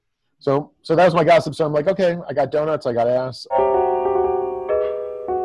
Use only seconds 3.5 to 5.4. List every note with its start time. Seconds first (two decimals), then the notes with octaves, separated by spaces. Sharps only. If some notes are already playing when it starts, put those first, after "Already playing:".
Already playing: C5 C#5 E5 G5 A#5
3.58 G4
3.74 F#4
4.05 G4
4.15 F#4
4.24 G4
4.69 G#4 B4 D#5
5.28 F#4